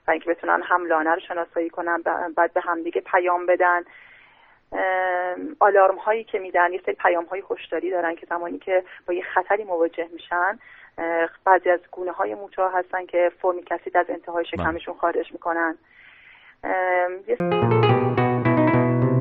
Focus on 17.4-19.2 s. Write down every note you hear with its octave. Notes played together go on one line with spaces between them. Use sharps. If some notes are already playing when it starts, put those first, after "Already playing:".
Already playing: F3
G#4
A#2
A4
G#4
B2 G4
B2 F#4
B2 E4
D#4
E4
B2
C3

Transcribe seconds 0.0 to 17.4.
و اینکه بتونن هم لانه رو شناسایی کنن بعد به همدیگه پیام بدن آلارم هایی که میدن یه سری پیام های هشداری دارن که زمانی که با یه خطری مواجه میشن بعضی از گونه های موچه ها هستن که فرمیک اسید از انتهای شکمشون خارج می‌کنن. یه